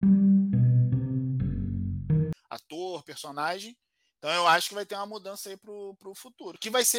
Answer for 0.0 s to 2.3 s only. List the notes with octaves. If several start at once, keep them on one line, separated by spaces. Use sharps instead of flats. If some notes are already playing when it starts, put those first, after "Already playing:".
G3
B2
C3
F#1
D#3